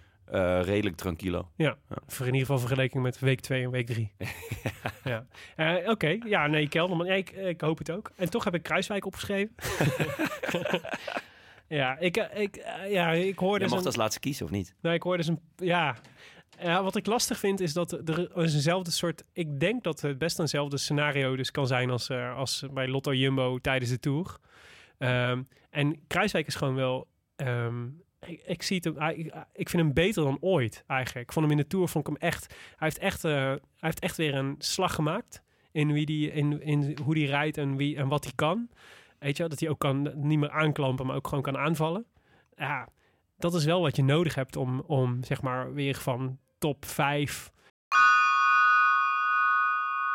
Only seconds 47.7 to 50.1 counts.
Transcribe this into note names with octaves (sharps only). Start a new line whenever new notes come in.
C#6 D#6 F#6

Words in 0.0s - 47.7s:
eh, redelijk tranquilo. Ja, voor in ieder geval vergeleken met week 2 en week 3. ja. Eh, Oké, ja, nee, Kelderman, ja, ik, ik hoop het ook. En toch heb ik Kruiswijk opgeschreven. ja, ik, eh, ik, ja, ik hoorde... Je zo'n- mocht als laatste kiezen, of niet? Nou, ik hoorde dus een... Ja. ja, wat ik lastig vind is dat er is eenzelfde soort... Ik denk dat het best eenzelfde scenario dus kan zijn als, eh, als bij Lotto Jumbo tijdens de Tour. Ehm, en Kruiswijk is gewoon wel... ehm, ik, ik zie hem, hij- ik, vind hem beter dan ooit eigenlijk. Ik vond hem in de Tour, vond ik hem echt... Hij heeft echt, eh, hij heeft echt weer een slag gemaakt in, wie die, in, in hoe die rijdt en, wie, en wat hij kan. Weet je, dat hij ook kan, niet meer aanklampen, maar ook gewoon kan aanvallen. Ja, dat is wel wat je nodig hebt om, om zeg maar weer van top 5